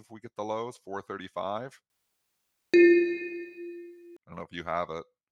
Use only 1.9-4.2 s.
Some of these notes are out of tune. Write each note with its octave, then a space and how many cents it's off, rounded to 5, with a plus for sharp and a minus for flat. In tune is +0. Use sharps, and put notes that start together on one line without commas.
F4 -20